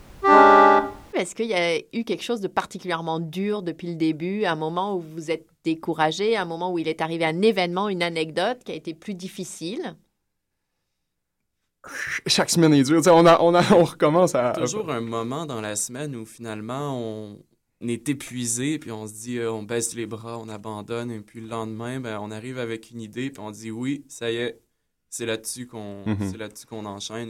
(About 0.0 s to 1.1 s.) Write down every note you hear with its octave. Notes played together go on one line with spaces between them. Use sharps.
G#3 C#4 D4 G4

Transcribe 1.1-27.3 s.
Est-ce qu'il y a eu quelque chose de particulièrement dur depuis le début, un moment où vous êtes découragé, un moment où il est arrivé un événement, une anecdote qui a été plus difficile? Chaque semaine est dure. on, a, on, a, on recommence à. Toujours un moment dans la semaine où finalement on, est épuisé, puis on se dit, euh, on baisse les bras, on abandonne, et puis le lendemain, ben, on arrive avec une idée, puis on dit, oui, ça y est, c'est là-dessus qu'on mhm. là qu'on enchaîne.